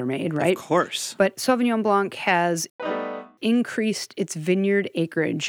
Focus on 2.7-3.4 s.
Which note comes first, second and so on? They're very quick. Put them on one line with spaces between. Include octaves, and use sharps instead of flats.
B4 D#4 G3 B3 A3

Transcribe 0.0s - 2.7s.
are made, right? Of course. But Sauvignon Blanc has